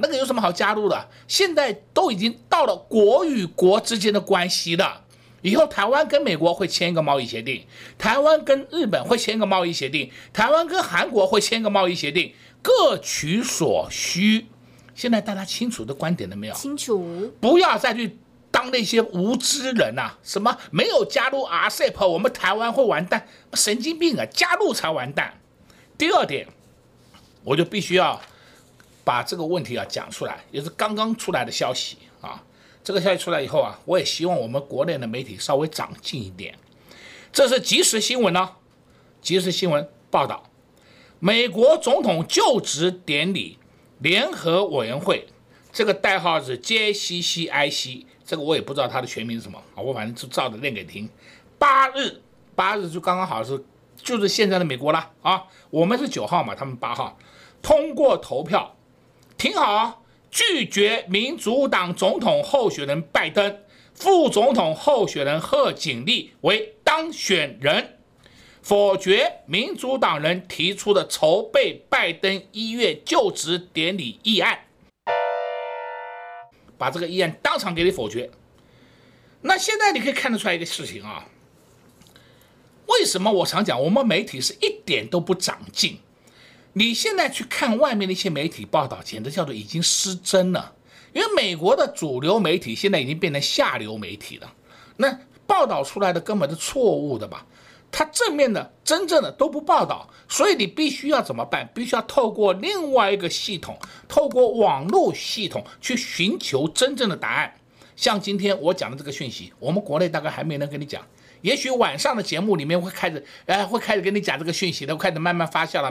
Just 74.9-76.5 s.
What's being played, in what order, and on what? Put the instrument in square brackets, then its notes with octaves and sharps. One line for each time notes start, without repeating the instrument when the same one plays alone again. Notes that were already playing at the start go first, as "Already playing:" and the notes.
[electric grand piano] B4 D5 E5 F5 A5 A#5